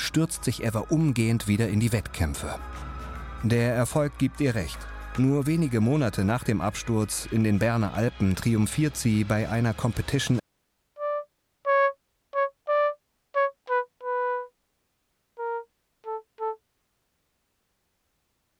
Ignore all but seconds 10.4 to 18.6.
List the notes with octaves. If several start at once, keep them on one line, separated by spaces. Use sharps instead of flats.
D5
C#5
C#5
D5
C#5
B4
B4
A#4
A4
A4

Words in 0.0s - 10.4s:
stürzt sich Eva umgehend wieder in die Wettkämpfe. Der Erfolg gibt ihr recht. Nur wenige Monate nach dem Absturz in den Berner Alpen triumphiert sie bei einer Competition